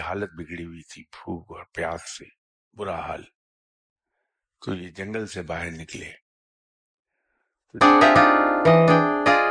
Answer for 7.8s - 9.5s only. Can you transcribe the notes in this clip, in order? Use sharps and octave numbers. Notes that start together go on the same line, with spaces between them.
C4 D4 G#4 D5 F#5
C4 F4 G4 G#4 E5 A#5
D4 D#4 F4
E3 D#5
D4 G#4 G5
F4 G#4 D5 D#5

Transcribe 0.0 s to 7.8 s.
حالت بگڑی ہوئی تھی، بھوک اور پیاس سے برا حال۔ تو یہ جنگل سے باہر نکلے۔ تو